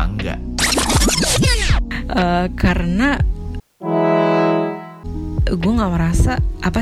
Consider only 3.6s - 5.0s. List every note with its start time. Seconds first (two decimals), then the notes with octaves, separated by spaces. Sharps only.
3.83 E3 F#3 G#3 E4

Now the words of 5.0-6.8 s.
gue nggak merasa apa